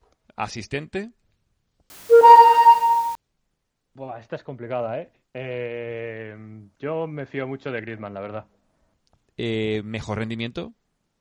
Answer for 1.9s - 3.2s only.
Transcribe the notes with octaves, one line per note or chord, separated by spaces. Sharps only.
A#4
A#5
A#5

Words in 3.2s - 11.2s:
Buah, esta es complicada, ¿eh? ¿eh? Yo me fío mucho de Griezmann, la verdad. Eh, ¿Mejor rendimiento?